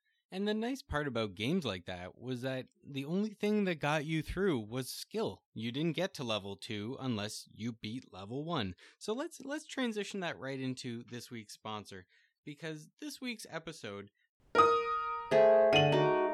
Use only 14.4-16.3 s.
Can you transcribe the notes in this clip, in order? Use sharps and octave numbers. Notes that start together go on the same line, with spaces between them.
A#4 D#6
A3 G#4 C5
D3 F#5 D#7 F#7
D#4 F#4 D6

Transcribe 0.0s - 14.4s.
And the nice part about games like that was that the only thing that got you through was skill. You didn't get to level 2 unless you beat level 1. So let's let's transition that right into this week's sponsor because this week's episode